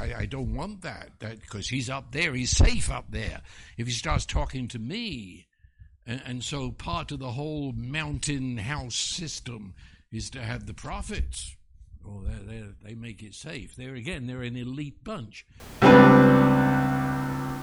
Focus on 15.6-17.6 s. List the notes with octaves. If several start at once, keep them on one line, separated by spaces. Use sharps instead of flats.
C#2 G3 C4 D4 B4